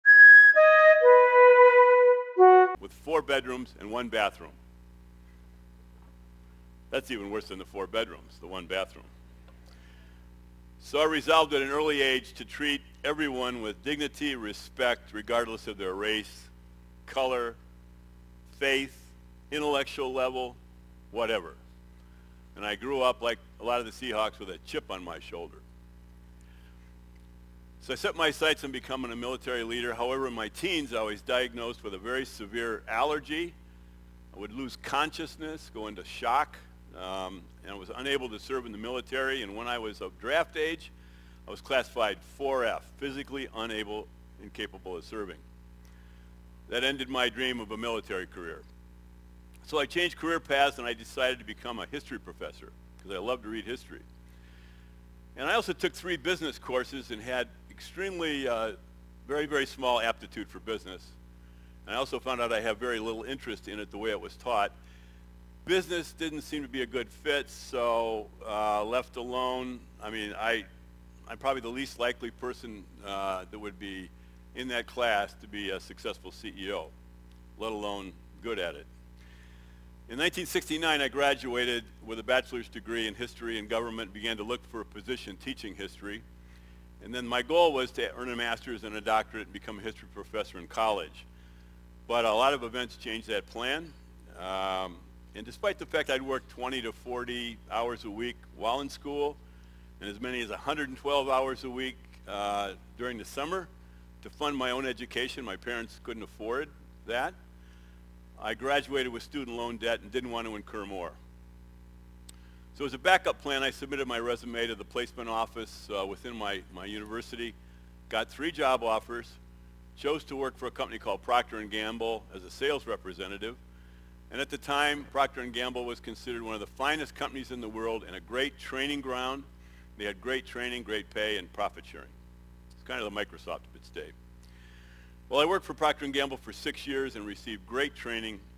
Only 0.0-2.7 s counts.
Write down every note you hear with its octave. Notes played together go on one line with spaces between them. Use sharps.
G#6
D#5
B4
F#4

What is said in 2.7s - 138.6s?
with four bedrooms and one bathroom. That's even worse than the four bedrooms, the one bathroom. So I resolved at an early age to treat everyone with dignity, respect, regardless of their race, color, faith, intellectual level, whatever. And I grew up like a lot of the Seahawks with a chip on my shoulder. So I set my sights on becoming a military leader. However, in my teens, I was diagnosed with a very severe allergy. I would lose consciousness, go into shock, um, and I was unable to serve in the military. And when I was of draft age, I was classified 4F, physically unable, incapable of serving. That ended my dream of a military career. So I changed career paths and I decided to become a history professor because I love to read history. And I also took three business courses and had extremely, uh, very, very small aptitude for business. And I also found out I have very little interest in it the way it was taught. Business didn't seem to be a good fit, so uh, left alone. I mean, I, I'm probably the least likely person uh, that would be in that class to be a successful CEO, let alone good at it. In 1969, I graduated with a bachelor's degree in history and government, began to look for a position teaching history. And then my goal was to earn a master's and a doctorate and become a history professor in college. But a lot of events changed that plan. Um, and despite the fact I'd worked 20 to 40 hours a week while in school, and as many as 112 hours a week uh, during the summer to fund my own education, my parents couldn't afford that. I graduated with student loan debt and didn't want to incur more. So as a backup plan, I submitted my resume to the placement office uh, within my, my university, got three job offers, chose to work for a company called Procter & Gamble as a sales representative. And at the time, Procter & Gamble was considered one of the finest companies in the world and a great training ground. They had great training, great pay, and profit sharing. It's kind of the Microsoft of its day. Well, I worked for Procter & Gamble for six years and received great training